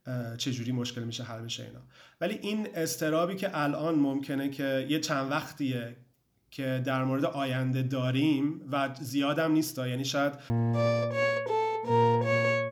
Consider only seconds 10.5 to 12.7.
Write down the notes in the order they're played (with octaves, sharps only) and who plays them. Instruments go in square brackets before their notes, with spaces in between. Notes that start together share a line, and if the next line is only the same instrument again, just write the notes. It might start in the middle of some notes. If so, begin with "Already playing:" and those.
Already playing: [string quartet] A#2
D5
C#5
A4
A#2 A#4
C#5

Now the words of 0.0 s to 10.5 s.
چجوری مشکل میشه حل میشه اینا. ولی این استرابی که الان ممکنه که یه چند وقتیه که در مورد آینده داریم و زیادم نیست یعنی شاید